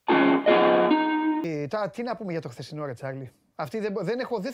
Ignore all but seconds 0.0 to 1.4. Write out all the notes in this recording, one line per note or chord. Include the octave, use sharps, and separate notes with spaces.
E2 G#3 C#4 F4 G#4 A5
B3 F4 G#4 D#5
D#4